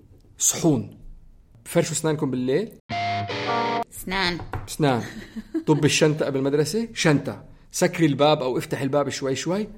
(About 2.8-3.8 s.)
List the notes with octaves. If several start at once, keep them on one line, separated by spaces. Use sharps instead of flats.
G#2 F5
D4 G#4 B4
A#3 D5 F#5